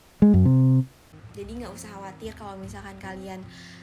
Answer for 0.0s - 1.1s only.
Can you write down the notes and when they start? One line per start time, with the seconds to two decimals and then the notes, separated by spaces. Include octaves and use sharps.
0.22 G#3
0.34 F#2
0.45 C3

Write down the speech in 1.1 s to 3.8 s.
jadi nggak usah khawatir kalau misalkan kalian